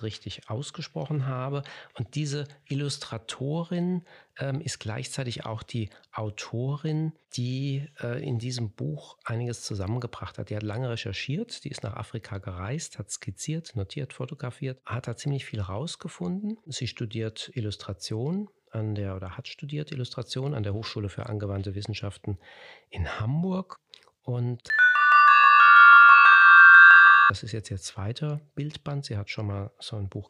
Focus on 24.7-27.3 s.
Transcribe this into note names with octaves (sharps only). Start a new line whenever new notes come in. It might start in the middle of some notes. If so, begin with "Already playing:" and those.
Already playing: A6
F#6
D6
D6
C#6 G#6
C#6
F6
F6
C#6
C#6
D6 G6
D6
G6
G6 G#6
D6
D6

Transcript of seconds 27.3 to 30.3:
das ist jetzt ihr zweiter Bildband. Sie hat schon mal so ein Buch